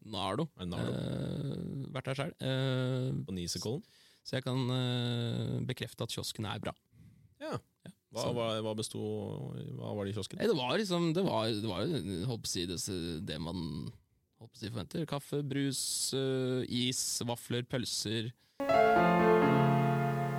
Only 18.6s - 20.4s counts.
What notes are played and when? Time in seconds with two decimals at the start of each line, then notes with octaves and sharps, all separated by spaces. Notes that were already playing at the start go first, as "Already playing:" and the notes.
Already playing: C#4
18.69 E5
18.74 A3 F5
18.96 F3
19.19 A3
19.42 C#3